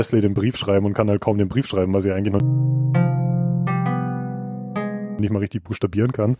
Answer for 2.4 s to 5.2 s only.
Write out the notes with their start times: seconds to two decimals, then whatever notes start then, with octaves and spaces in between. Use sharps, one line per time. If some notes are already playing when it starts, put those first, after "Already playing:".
Already playing: C3 D#3
2.94 F3
3.67 G3
3.86 B3
4.76 G#3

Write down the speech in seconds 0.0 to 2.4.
Wesley den Brief schreiben und kann halt kaum den Brief schreiben, weil sie eigentlich noch